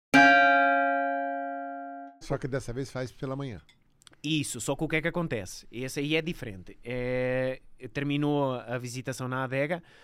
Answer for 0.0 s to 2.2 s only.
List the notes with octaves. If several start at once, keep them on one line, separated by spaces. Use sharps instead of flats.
C#4 F5 G6 D7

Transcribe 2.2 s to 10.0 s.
Só que dessa vez faz pela manhã. Isso, só que o que é que acontece? Esse aí é diferente. É, terminou a visitação na adega,